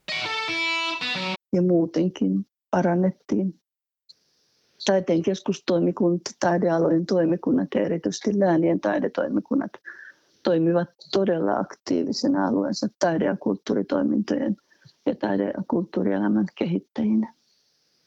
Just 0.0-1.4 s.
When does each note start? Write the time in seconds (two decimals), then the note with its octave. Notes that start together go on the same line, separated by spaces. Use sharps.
0.09 D#5 F#5
0.26 A4
0.48 E4
1.03 B3
1.16 F#3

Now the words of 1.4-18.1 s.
ja muutenkin parannettiin. Taiteen keskustoimikunta, taidealojen toimikunnat ja erityisesti läänien taidetoimikunnat toimivat todella aktiivisena alueensa taide- ja kulttuuritoimintojen ja taide- ja kulttuurielämän kehittäjinä.